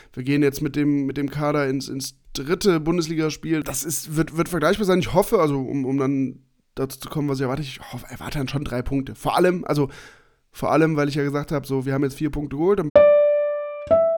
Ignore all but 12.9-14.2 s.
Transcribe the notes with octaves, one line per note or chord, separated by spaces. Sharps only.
D5
E5